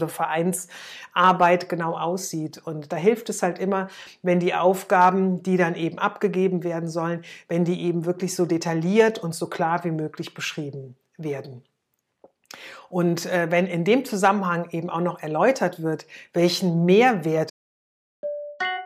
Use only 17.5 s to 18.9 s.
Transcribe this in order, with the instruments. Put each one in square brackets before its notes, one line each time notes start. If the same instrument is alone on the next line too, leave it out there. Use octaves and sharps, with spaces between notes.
[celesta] D5
[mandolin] F#4 [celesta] F#6 C7 F#7